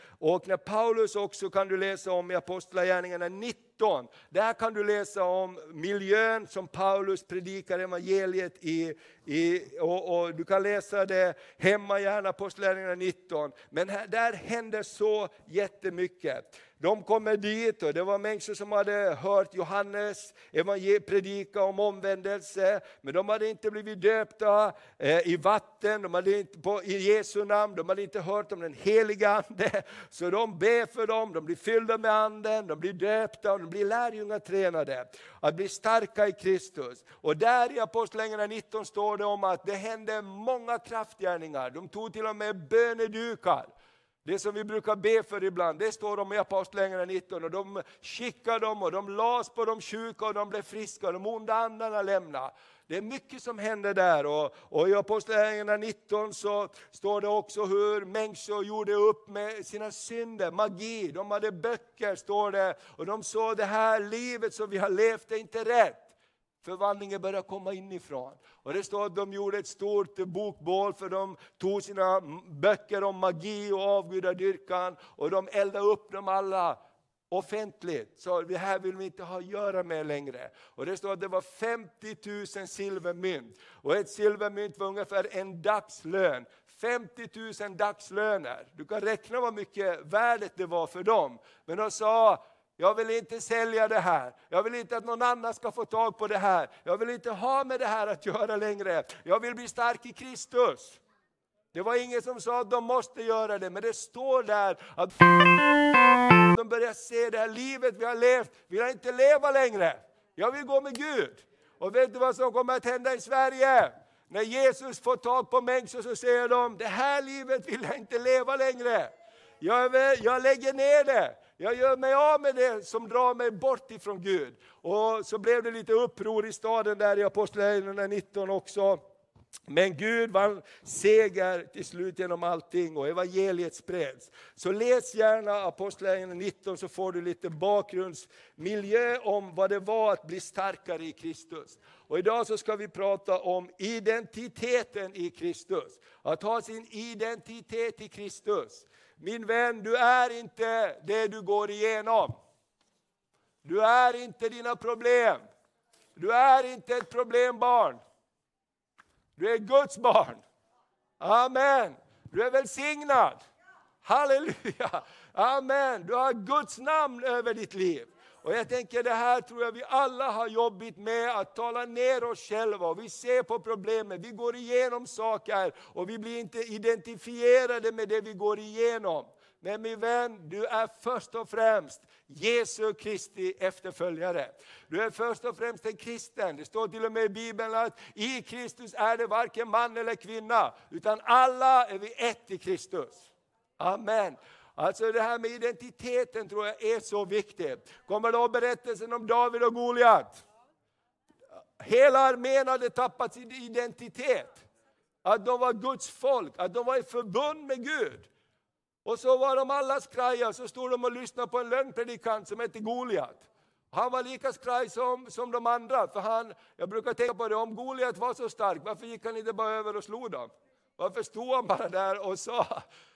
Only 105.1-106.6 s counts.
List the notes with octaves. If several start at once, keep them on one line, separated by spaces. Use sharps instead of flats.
F3 C5
D5
C5
D4
B3 C5
F3 A4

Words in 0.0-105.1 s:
Och när Paulus också kan du läsa om i Apostlagärningarna 19. Där kan du läsa om miljön som Paulus predikar evangeliet i. i och, och du kan läsa det hemma gärna, Apostlagärningarna 19. Men här, där händer så jättemycket. De kommer dit och det var människor som hade hört Johannes predika om omvändelse, men de hade inte blivit döpta eh, i vatten, de hade inte på, i Jesu namn, de hade inte hört om den heliga Ande. Så de ber för dem, de blir fyllda med anden, de blir döpta och de blir lärjungatränade. Att bli starka i Kristus. Och där i Apostlagärningarna 19 står det om att det hände många kraftgärningar. De tog till och med bönedukar. Det som vi brukar be för ibland, det står om i Apostlagärningarna 19 och de skickade dem och de las på de sjuka och de blev friska och de onda andarna lämnade. Det är mycket som händer där och, och i Apostlagärningarna 19 så står det också hur människor gjorde upp med sina synder, magi, de hade böcker står det och de sa det här livet som vi har levt är inte rätt. Förvandlingen börjar komma inifrån. Och det står att de gjorde ett stort bokbål för de tog sina böcker om magi och avgudadyrkan och de eldade upp dem alla offentligt. Så det här vill vi inte ha att göra med längre. Och det står att det var 50 000 silvermynt. Och ett silvermynt var ungefär en dagslön. 50 000 dagslöner. Du kan räkna vad mycket värdet det var för dem. Men de sa, jag vill inte sälja det här. Jag vill inte att någon annan ska få tag på det här. Jag vill inte ha med det här att göra längre. Jag vill bli stark i Kristus. Det var ingen som sa att de måste göra det, men det står där att